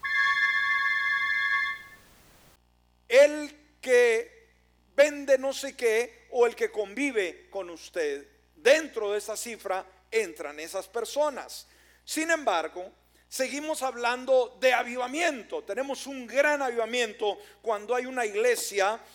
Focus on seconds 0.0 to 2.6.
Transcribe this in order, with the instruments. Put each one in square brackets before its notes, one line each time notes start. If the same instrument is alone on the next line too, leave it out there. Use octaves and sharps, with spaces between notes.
[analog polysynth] C#6 G#6 A6 C7